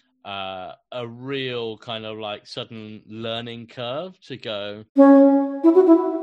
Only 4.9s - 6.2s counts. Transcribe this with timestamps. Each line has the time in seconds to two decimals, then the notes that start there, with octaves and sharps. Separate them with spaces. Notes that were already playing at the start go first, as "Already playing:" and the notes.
4.97 C#4
5.64 E4
5.75 F#4
5.87 E4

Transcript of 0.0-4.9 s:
uh, a real kind of like sudden learning curve to go